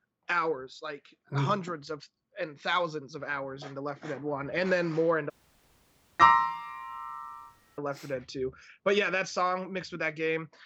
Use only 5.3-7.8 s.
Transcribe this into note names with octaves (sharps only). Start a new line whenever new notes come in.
A#5 C6 D6 E6 A#6